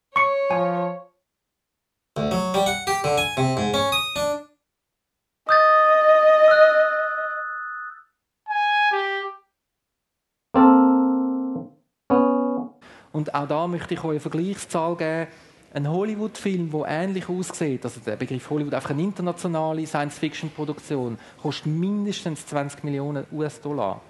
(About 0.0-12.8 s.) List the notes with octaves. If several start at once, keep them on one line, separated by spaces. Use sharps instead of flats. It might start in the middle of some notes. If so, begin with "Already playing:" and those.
C#5 C#6 C#7
F3 G#5
D2
F#3
G3
F#5
G4
D3
G#5
C3
G#2
C#4
D#6
D4
D#5 D#6 G6 A6
E6 F#6
G#5
G4
A#3 C4 A4 A#4
B3 C#4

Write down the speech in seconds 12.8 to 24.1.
Und auch da möchte ich euch eine Vergleichszahl geben. Ein Hollywood-Film, der ähnlich aussieht, also der Begriff Hollywood, einfach eine internationale Science-Fiction-Produktion, kostet mindestens 20 Millionen US-Dollar.